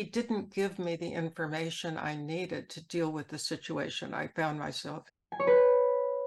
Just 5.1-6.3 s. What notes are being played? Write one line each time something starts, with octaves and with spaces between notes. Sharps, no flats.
G#5
C#5
B4